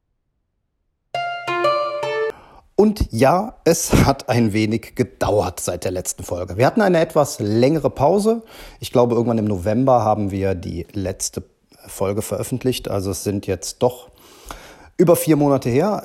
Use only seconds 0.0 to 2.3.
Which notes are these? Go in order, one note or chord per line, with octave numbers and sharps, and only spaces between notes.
F5
F4
D5
A4